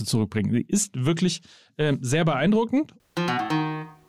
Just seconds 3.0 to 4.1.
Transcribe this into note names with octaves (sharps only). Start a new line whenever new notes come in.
F3
B2
A2
D#3